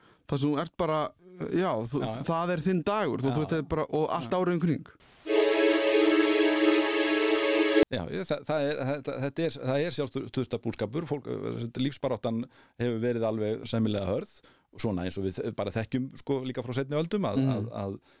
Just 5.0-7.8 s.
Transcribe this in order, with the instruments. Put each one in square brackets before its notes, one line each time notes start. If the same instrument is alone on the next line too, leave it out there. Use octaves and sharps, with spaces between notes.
[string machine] D#4 E4 G#4 A4 C#5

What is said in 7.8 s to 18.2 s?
Já, ég- það, það er, það, er, það er sjálfstöðsta búlskapur, fólk, lífsbaráttan hefur verið alveg sæmilega hörð svona eins og við bara þekkjum sko líka frá setni öldum að, að, að,